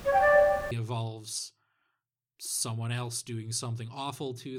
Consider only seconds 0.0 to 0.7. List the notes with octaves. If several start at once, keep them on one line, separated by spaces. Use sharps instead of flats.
C#5
G5
D5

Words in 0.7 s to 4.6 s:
involves someone else doing something awful to